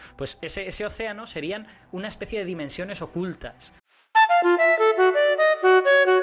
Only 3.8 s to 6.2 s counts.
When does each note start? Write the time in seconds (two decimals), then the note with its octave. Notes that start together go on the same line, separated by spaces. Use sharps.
4.15 A5
4.29 F5
4.43 F4
4.58 E5
4.79 A4
4.97 F#4
5.14 D5
5.38 D#5
5.63 F#4
5.85 C#5
6.06 F#4